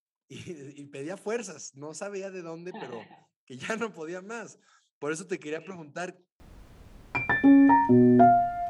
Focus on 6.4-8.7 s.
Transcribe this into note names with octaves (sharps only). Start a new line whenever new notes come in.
D7
A6
C#4
A#5
B2
F5